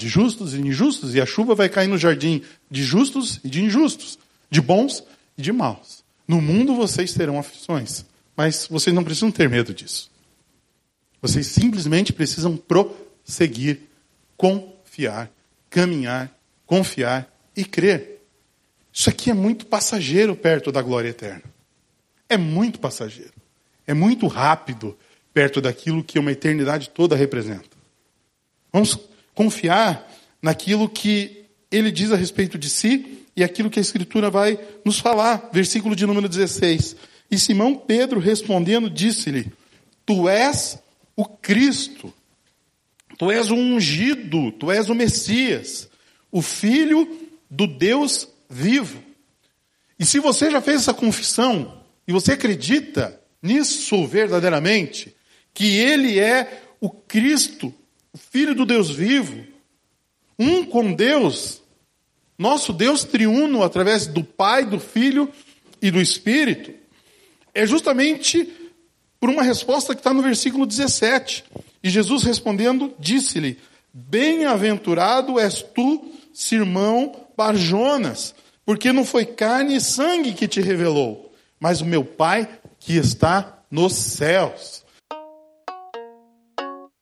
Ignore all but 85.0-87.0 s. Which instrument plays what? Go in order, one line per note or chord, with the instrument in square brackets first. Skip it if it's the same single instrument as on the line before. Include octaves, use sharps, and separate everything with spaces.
[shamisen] D#4
F#4
A#3
C#4 F#4 C#5